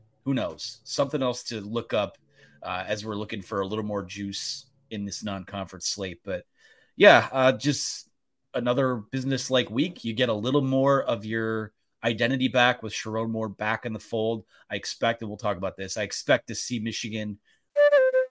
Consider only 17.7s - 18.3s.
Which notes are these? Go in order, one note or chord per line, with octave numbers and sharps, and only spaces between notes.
D5
D5
C5
C5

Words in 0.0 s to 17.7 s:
who knows? Something else to look up uh, as we're looking for a little more juice in this non-conference slate. But yeah, uh, just another business-like week. You get a little more of your identity back with Sherrone Moore back in the fold. I expect, and we'll talk about this, I expect to see Michigan